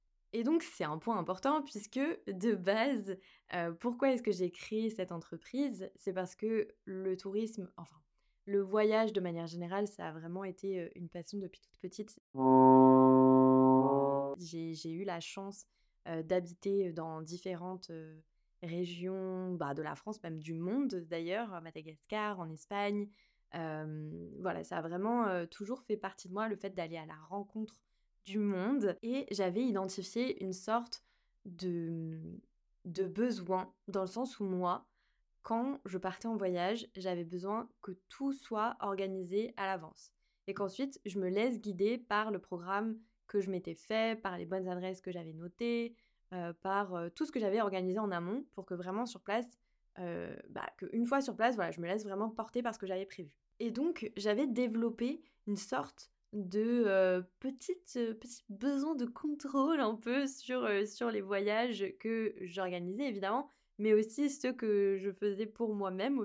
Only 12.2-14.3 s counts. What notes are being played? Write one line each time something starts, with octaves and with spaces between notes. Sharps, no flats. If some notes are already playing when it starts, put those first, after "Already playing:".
C3
C#3